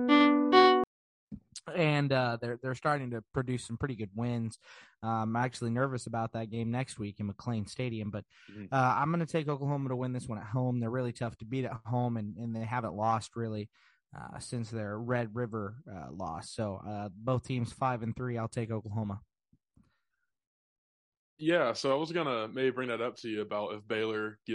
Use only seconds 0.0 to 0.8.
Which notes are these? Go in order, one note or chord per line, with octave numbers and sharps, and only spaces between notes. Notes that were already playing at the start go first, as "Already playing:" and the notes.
Already playing: B3
D4
F#4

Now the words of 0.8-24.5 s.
and uh, they're they're starting to produce some pretty good wins. I'm actually nervous about that game next week in McLane Stadium, but mm-hmm. uh, I'm going to take Oklahoma to win this one at home. They're really tough to beat at home, and, and they haven't lost really uh, since their Red River uh, loss. So uh, both teams five and three. I'll take Oklahoma. Yeah, so I was gonna maybe bring that up to you about if Baylor, you